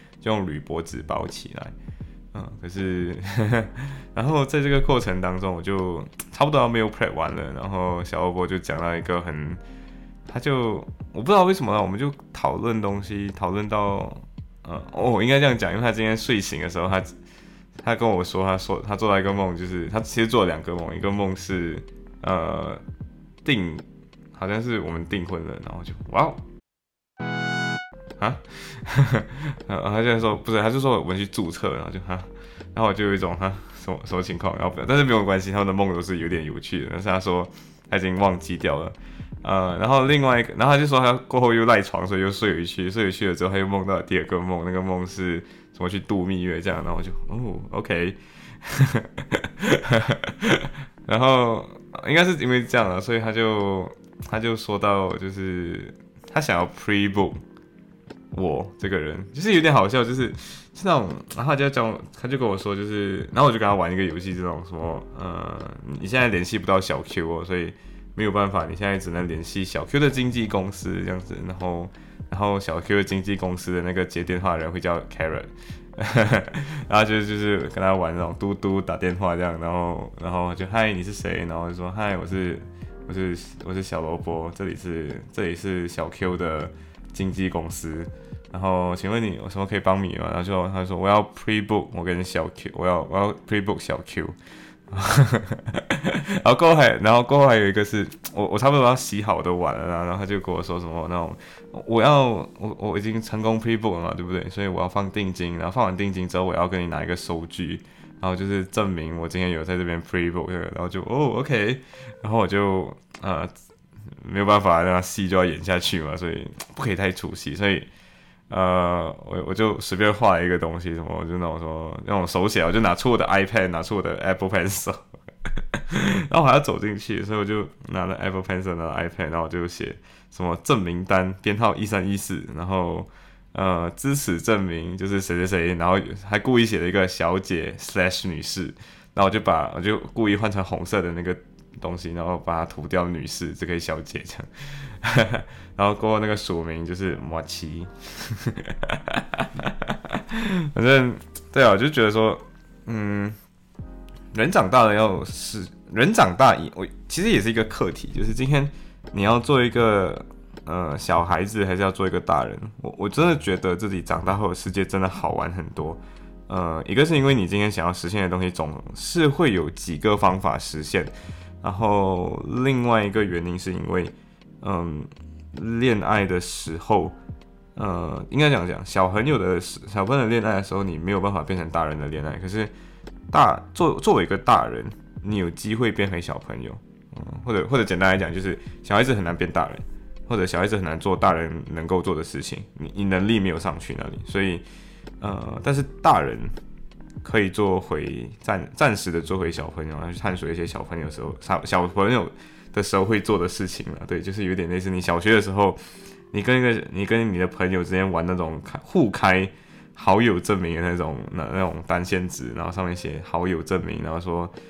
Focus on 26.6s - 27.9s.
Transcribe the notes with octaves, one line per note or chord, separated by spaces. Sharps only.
B2 E3 G#3 F#5